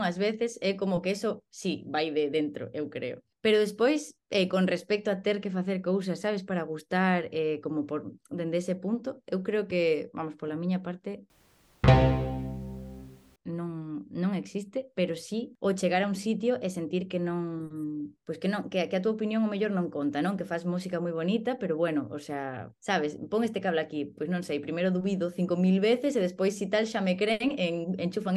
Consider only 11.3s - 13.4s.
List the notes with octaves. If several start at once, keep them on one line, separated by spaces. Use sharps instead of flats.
C2 C3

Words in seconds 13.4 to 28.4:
non non, non existe, pero sí o chegar a un sitio e sentir que non, pois que non, que, que a túa opinión o mellor non conta, non? Que faz música moi bonita, pero bueno, o sea, sabes, pon este cable aquí, pois non sei, primeiro dubido 5000 veces e despois si tal xa me creen en, enchufan